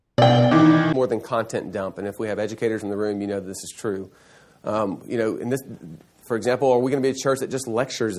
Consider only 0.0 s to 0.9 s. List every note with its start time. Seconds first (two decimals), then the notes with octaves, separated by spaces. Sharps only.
0.18 B2 D5 G5
0.51 D#3 E3 D6